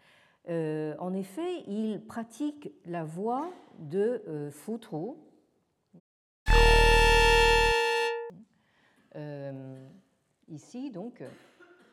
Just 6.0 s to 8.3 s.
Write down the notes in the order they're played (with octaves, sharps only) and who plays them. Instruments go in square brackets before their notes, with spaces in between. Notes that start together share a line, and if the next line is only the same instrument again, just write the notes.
[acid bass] D#1 [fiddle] A#4 A5